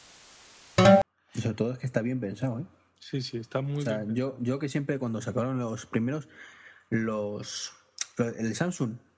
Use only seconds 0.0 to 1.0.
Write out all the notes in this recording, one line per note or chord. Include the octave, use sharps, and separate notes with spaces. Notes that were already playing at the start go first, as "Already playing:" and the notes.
F#3
G3